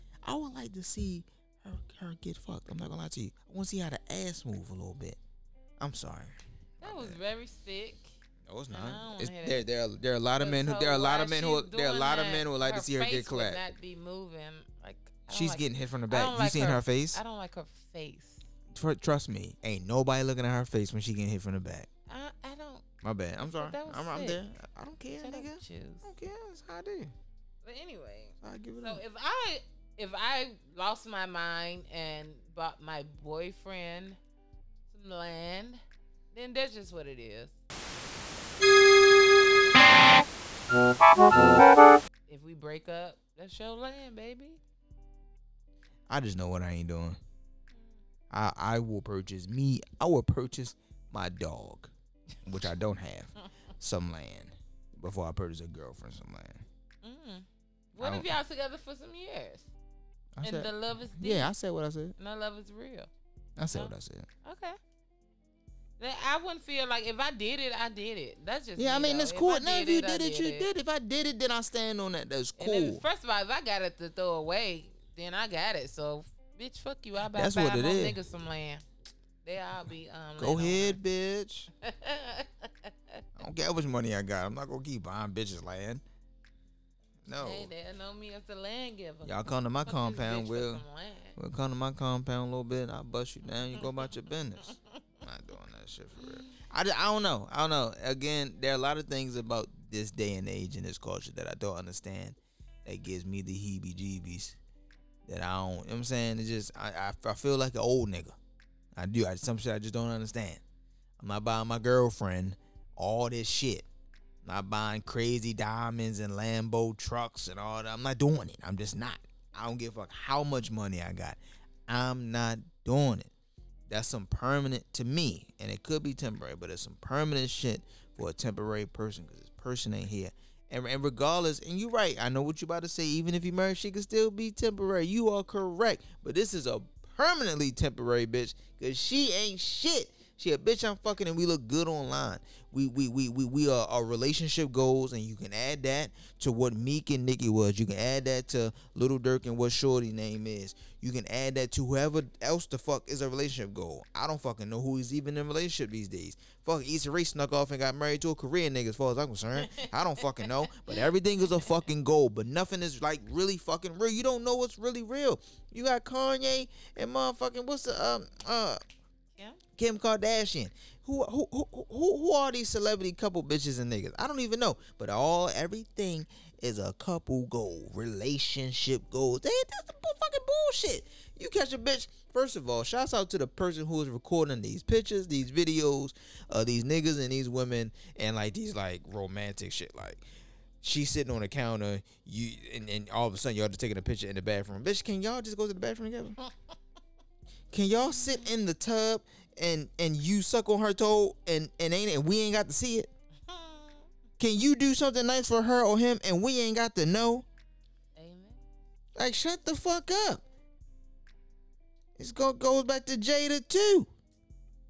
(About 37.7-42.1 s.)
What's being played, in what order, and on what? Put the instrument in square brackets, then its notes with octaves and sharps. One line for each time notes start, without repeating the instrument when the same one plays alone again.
[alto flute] G4 [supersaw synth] D#6 G#6 C7
[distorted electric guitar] C4 D4
[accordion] B2 F6
E5 G#5 A5 B5 C#6 D6
G#3 F#4
F2 B2 A5 E6 F6
C#4 A#4 B4 F#5 G5 A5
D4 G#4 A4 D5 F#5